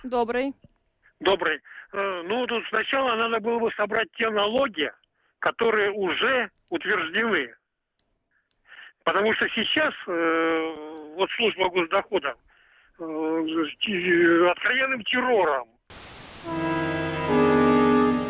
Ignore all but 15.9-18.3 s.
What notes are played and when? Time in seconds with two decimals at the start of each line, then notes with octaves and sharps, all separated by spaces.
16.46 F2 D#3 D#4 E4
17.28 B3 D4 G#4